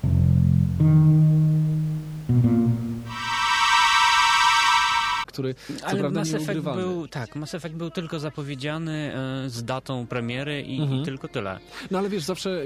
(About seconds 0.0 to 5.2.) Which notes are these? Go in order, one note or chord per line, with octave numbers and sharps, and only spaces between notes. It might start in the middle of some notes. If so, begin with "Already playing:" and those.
F1
D#3
B2
A#2
A#5 B5 C#6 D6 E6 G6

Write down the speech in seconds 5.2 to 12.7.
który co Ale prawda Mass Effect był, tak, Mass Effect był tylko zapowiedziany e, z datą premiery i, Mhm. i tylko tyle. No ale wiesz, zawsze